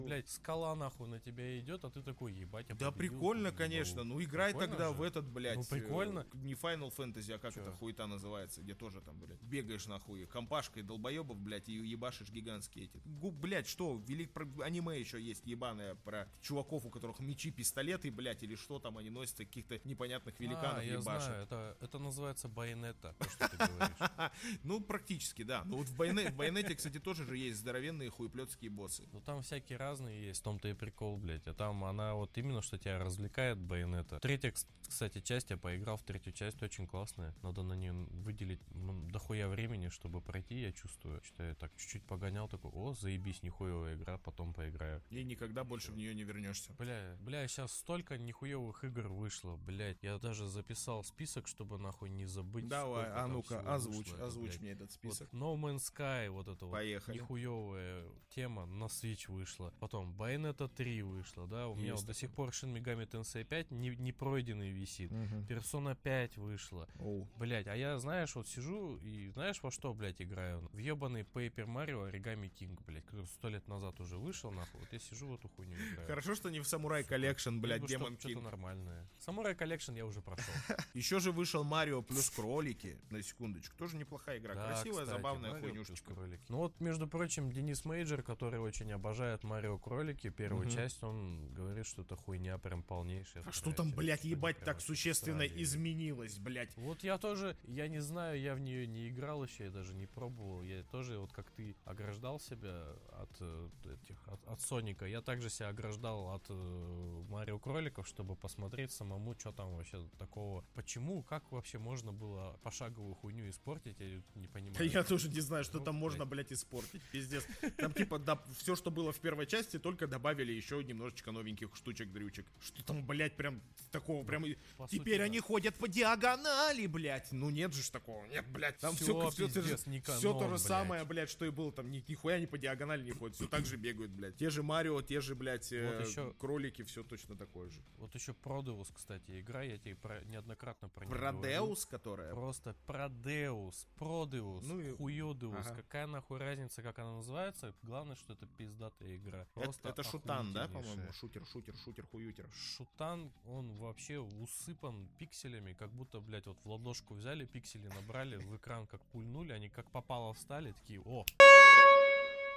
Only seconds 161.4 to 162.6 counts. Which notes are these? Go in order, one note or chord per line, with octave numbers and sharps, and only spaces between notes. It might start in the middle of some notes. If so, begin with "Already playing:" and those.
Already playing: C#5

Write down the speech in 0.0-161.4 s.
блядь, скала нахуй на тебя идет, а ты такой, ебать, я Да победил, прикольно, конечно. балу». Ну играй Прикольно тогда же. в этот, блядь. Ну, прикольно. э, Не Final Fantasy, а как Чё? это хуета называется, где тоже там, блядь, бегаешь нахуй компашкой долбоебов, блядь, и ебашишь гигантские эти. Гу, блядь, что, велик про аниме еще есть ебаное про чуваков, у которых мечи, пистолеты, блядь, или что там они носят, каких-то непонятных великанов а, я ебашат. знаю, это, это называется байонета, то, что ты говоришь. Ну, практически, да. Ну вот в, Байоне- в Байонете, кстати, тоже же есть здоровенные хуеплетские боссы. Ну там всякие разные есть, в том-то и прикол, блядь. А там она вот именно, что тебя развлекает, байонета. Третья, кс- кстати, часть, я поиграл в третью часть, очень классная. Надо на нее выделить м, дохуя времени, чтобы пройти, я чувствую. Что я так чуть-чуть погонял, такой, о, заебись, нихуевая игра, потом поиграю. И никогда больше в нее не вернешься. Бля, бля, сейчас столько нихуевых игр вышло, блядь. Я даже записал список, чтобы нахуй не забыть. Давай, а ну-ка, озвучь, вышло. Это, озвучь блядь, мне этот список. Вот No Man's Sky, вот это Поехали. вот нихуевая тема на Switch вышла. Потом Bayonetta 3 вышла, да, у меня Есть вот до сих пор Shin Megami Tensei 5 не, не пройденный висит. Мгм. Persona 5 вышла. Оу. Блять, а я, знаешь, вот сижу и знаешь во что, блядь, играю? В ебаный Paper Mario Origami King, блядь, который сто лет назад уже вышел, нахуй. Вот я сижу в эту хуйню играю. Хорошо, что не в Samurai Collection, блядь, Либо Демон что-то нормальное. Samurai Collection я уже прошел. Еще же вышел Марио плюс кролики, на секундочку. Тоже неплохая игра. Красивая, забавная Плюс кролики. Ну вот, между прочим, Денис Мейджер, который очень обожает Марио Кролики, первую Мгм. часть, он говорит, что это хуйня прям полнейшая. А что там, часть, блядь, ебать, так существенно срали. изменилось, блядь? Вот я тоже, я не знаю, я в нее не играл еще, я даже не пробовал. Я тоже, вот как ты ограждал себя от э, этих, от, от Соника, я также себя ограждал от э, Марио Кроликов, чтобы посмотреть самому, что там вообще такого. Почему, как вообще можно было пошаговую хуйню испортить, я не понимаю. Я тоже не знаю, что там можно, блядь. испортить. Пиздец. Там, типа, да, все, что было в первой части, только добавили еще немножечко новеньких штучек-дрючек. Что там, блядь, прям такого, прям... по сути, Теперь да. они ходят по диагонали, блядь. Ну нет же такого. Нет, блядь. Там все, все, пиздец, не все то канон, же блядь. самое, блядь, что и было. Там ни, нихуя не по диагонали не ходят. Все так же бегают, блядь. Те же Марио, те же, блядь, э, Вот ещё- кролики, все точно такой же. Вот еще Продеус, кстати, игра, я тебе про- неоднократно про. Продеус, которая... Просто Продеус, Продеус, Ну и- Хуёдеус. Ага. Какая нахуй разница, как она называется? Главное, что это пиздатая игра. Это, Просто это шутан, да, по-моему? Шутер, шутер, шутер, хуютер. Шутан, он вообще усыпан пикселями, как будто, блядь, вот в ладошку взяли, пиксели набрали, в экран как пульнули, они как попало встали, такие, о,